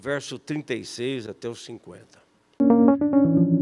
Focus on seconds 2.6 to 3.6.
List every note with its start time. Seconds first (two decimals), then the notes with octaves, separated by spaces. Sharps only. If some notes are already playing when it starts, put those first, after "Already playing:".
Already playing: A#3 C#4 D4
2.70 A#3
2.88 C#4
3.01 D4
3.13 C#4
3.25 E3
3.37 F3